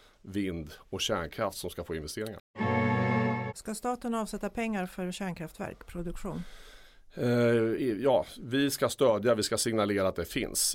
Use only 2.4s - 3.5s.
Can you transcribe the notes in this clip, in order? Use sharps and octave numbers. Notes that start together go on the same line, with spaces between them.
G2 B2 A#3 A4 C#5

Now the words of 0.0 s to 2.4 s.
vind och kärnkraft som ska få investeringar.